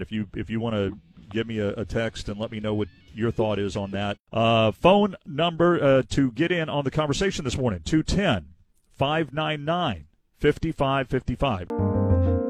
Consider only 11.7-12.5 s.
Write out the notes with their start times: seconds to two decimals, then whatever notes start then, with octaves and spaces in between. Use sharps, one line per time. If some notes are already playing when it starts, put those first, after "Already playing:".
Already playing: A#3 D4
11.79 G2 G#3
11.94 G2 C4
12.10 F2 C4
12.26 A#3 D4